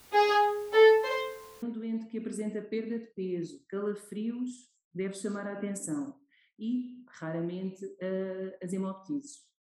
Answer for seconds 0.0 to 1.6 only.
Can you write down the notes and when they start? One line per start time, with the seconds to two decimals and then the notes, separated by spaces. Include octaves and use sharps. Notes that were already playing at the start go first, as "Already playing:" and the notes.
0.13 G#4
0.73 A4
1.04 C5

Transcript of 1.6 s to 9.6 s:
um doente que apresenta perda de peso, calafrios deve chamar a atenção e, raramente, uh, as hemoptises.